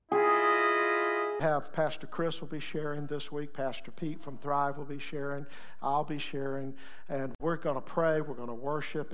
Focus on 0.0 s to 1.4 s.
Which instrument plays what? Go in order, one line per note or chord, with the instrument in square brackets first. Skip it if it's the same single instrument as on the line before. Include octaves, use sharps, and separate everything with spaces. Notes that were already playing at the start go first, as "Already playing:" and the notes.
[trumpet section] E4 F4 D#5 [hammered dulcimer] G#4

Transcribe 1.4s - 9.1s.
have Pastor Chris will be sharing this week. Pastor Pete from Thrive will be sharing. I'll be sharing, and we're going to pray. We're going to worship,